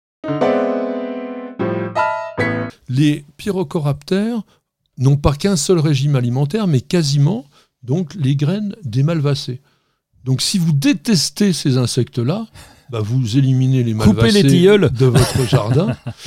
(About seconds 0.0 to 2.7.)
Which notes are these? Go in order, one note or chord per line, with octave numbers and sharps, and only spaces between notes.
D3 D#4
G#3 B3 C4 D5 E5 F#5
A2 F3 G3
D#5 E5 A5 B5 F6
A1 A2 B3 G#6 B6 C#7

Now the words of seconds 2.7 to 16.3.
Les pyrocoraptères n'ont pas qu'un seul régime alimentaire, mais quasiment donc les graines des malvacées. Donc si vous détestez ces insectes-là, bah, vous éliminez les Coupez malvacées les tilleuls. de votre jardin